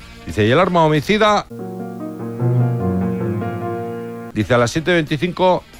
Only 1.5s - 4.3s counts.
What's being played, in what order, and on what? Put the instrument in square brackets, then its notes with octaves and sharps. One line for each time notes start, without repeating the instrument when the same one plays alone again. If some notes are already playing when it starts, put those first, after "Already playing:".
Already playing: [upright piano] A#2 A#3
F#3
A#3
D#4
A#2
[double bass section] B2 [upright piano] F3
[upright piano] A#3
[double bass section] F#2 [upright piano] F4
[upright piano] A#2
[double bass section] G#2 [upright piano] F3
[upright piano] A#3
F4